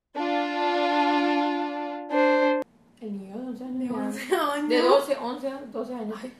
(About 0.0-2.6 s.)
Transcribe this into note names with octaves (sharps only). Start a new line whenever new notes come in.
D4 F4
D4 C5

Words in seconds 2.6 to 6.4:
El niño de 11 años. De ya. 11 años. De 12, 11, 12 años.